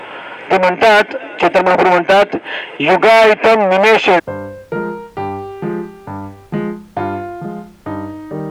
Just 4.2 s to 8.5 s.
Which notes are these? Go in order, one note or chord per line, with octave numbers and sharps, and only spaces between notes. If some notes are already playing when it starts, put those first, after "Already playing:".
G2 C5
F3 G#3 A#4
G2 G4
F3 G#3
G2
F3 G#3
G2 F4
F3 G#3
G2 D#4
D#3 G3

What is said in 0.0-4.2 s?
ते म्हणतात चैतन्य महाप्रभू म्हणतात युगायितम निमेषेण.